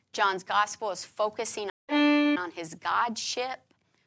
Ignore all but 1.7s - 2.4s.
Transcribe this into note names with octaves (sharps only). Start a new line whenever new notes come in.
D4